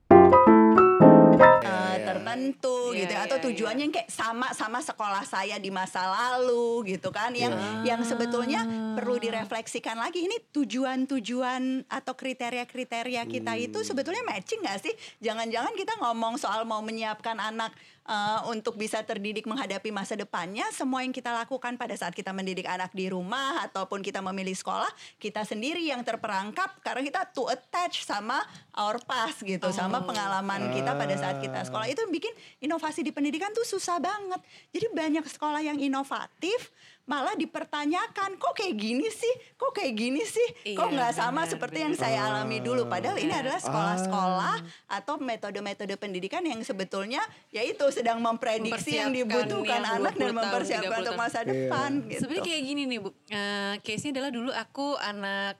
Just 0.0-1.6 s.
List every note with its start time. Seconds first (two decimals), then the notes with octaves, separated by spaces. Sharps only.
0.10 F#2 F4 G4
0.32 C5 B5 D#6
0.47 A3 E4
0.75 F#4 E6
1.00 E3 G#3 A3 C4 D4 D#4
1.39 C5 D#5 A#5 B5 E6 A6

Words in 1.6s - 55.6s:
eh, iya. tertentu Iya, gitu ya. iya, atau iya. tujuannya yang kayak sama sama sekolah saya di masa lalu gitu kan yang Iya. yang sebetulnya perlu direfleksikan lagi ini tujuan-tujuan atau kriteria-kriteria kita Hmm. itu sebetulnya matching nggak sih jangan-jangan kita ngomong soal mau menyiapkan anak eh, untuk bisa terdidik menghadapi masa depannya semua yang kita lakukan pada saat kita mendidik anak di rumah ataupun kita memilih sekolah kita sendiri yang terperangkap karena kita too attach sama our past gitu sama pengalaman kita pada saat kita sekolah. Itu bikin inovasi di pendidikan tuh susah banget. Jadi banyak sekolah yang inovatif malah dipertanyakan kok kayak gini sih kok kayak gini sih kok Iya, nggak sama benar, seperti yang saya alami dulu padahal ini Iya. adalah sekolah-sekolah atau metode-metode pendidikan yang sebetulnya yaitu sedang memprediksi yang dibutuhkan yang anak 20 dan tahun, mempersiapkan 30 untuk masa tahun. depan Iya. gitu. Sebenarnya kayak gini nih bu, Eh, case-nya adalah dulu aku anak